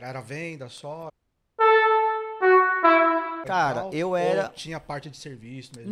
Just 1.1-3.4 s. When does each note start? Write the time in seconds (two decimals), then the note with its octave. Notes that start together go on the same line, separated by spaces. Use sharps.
1.60 A4
2.41 F#4
2.84 E4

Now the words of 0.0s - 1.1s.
Era venda só?